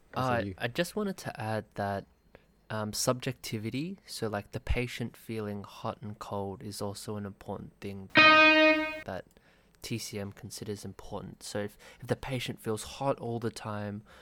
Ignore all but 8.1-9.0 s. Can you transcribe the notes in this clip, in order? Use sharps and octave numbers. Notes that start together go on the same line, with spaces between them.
D#4 D#5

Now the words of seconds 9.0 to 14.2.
that TCM considers important. So if, if the patient feels hot all the time,